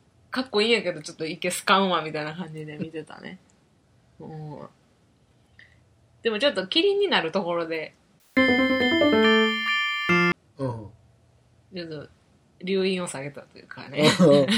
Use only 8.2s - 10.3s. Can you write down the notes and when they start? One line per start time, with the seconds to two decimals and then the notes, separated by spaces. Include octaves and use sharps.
8.37 C4 A6 C7 G7
8.48 B3
8.58 C4
8.70 C4
8.80 B3 A6 C7 G7
8.91 E4
9.01 D4
9.12 A3
9.23 D6 A6 D7 G7
9.66 D6 A6 D7 G7
10.09 F3 D6 F6 C7 E7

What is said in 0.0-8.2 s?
かっこいいんやけど、ちょっといけすかんわ、みたいな感じで見てたね。うん。でもちょっとキリンになるところで、